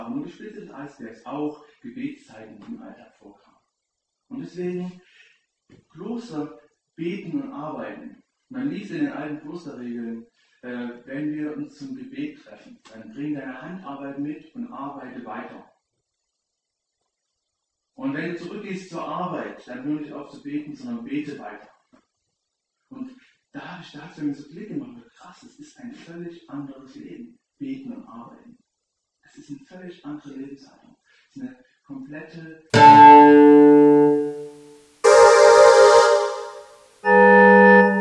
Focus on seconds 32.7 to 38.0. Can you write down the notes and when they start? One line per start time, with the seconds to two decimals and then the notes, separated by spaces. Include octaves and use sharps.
32.74 D3 A4
35.04 G#4 A#4 C5 D5
37.05 G3 G#4 B4 G#5 A#5 A6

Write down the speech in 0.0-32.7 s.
aber nur die Spitze des Eisbergs, auch Gebetszeiten im Alltag vorkamen. Und deswegen Kloster beten und arbeiten. Man liest in den alten Klosterregeln, äh, wenn wir uns zum Gebet treffen, dann bring deine Handarbeit mit und arbeite weiter. Und wenn du zurückgehst zur Arbeit, dann hör nicht auf zu beten, sondern bete weiter. Und da habe ich dazu mir so Klick gemacht, krass, es ist ein völlig anderes Leben. Beten und arbeiten. Es ist eine völlig andere Lebenshaltung. Es ist eine komplette